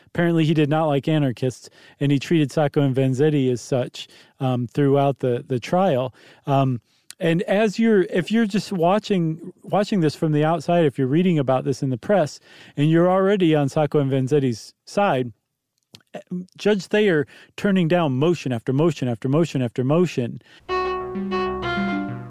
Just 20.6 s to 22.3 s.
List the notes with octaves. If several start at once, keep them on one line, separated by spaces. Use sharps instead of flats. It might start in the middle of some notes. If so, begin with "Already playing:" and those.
C2 F#4
C2
B2
G3
C2 F#4
C2
B2 F4
G3
D4
B2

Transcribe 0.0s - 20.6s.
Apparently, he did not like anarchists, and he treated Sacco and Vanzetti as such um, throughout the the trial. Um, and as you're, if you're just watching watching this from the outside, if you're reading about this in the press, and you're already on Sacco and Vanzetti's side, Judge Thayer turning down motion after motion after motion after motion